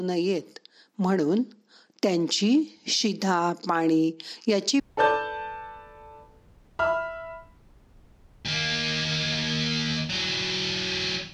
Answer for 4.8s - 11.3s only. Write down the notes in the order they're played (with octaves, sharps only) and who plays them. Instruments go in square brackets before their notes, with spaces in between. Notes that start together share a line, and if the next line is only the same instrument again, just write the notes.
[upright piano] A4 B4 D5 A5 G6
E5 B5 F6
[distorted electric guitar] D#2 A#3
E3 F#3